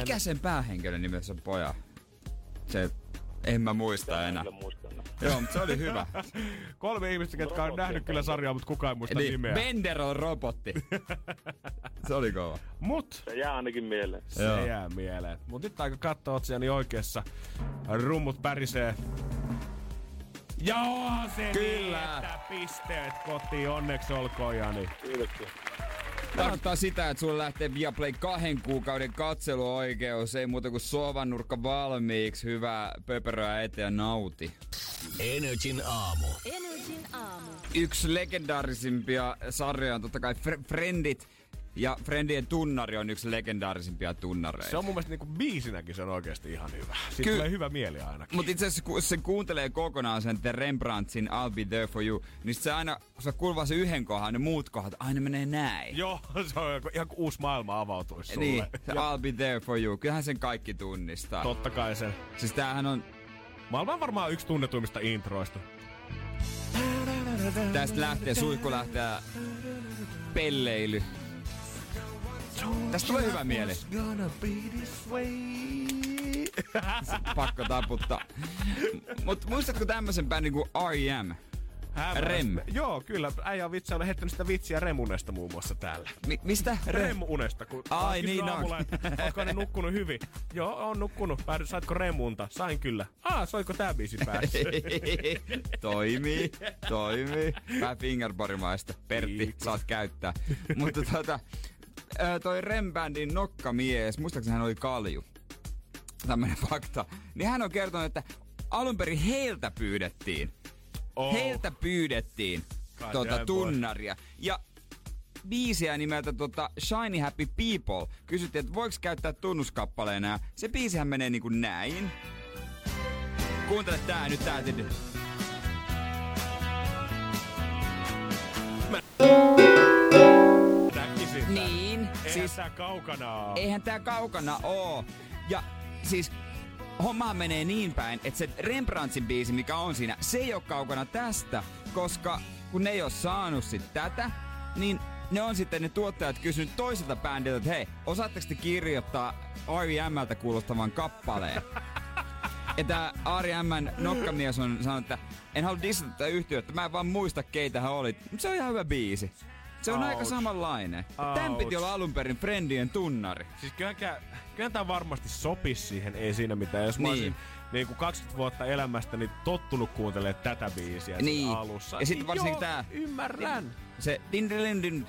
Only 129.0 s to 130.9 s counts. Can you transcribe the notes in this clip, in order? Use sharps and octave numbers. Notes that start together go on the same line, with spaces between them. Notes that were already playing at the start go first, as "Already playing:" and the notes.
C4 C#4
F#4 G4 B4 C5
E4
G3 C#4 E4